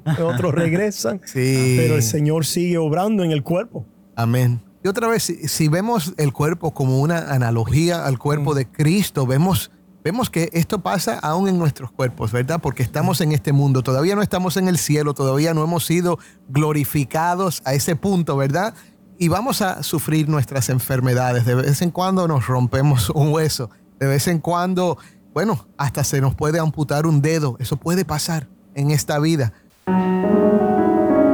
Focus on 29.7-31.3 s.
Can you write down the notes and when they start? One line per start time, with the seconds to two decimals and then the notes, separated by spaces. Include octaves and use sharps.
29.87 F#3
30.23 G#3
30.33 A3
30.43 G#3
30.60 F#4
30.78 E4
30.97 D#4
31.10 C#4
31.15 D#4